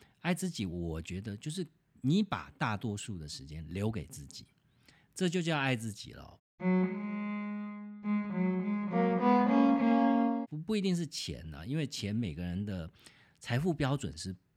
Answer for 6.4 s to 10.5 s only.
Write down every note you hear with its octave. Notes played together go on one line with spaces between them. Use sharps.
F#3
G#3
G#3
F#3
G#3
F#3 A#3
G#3 B3
A#3 C#4
A#3 C#4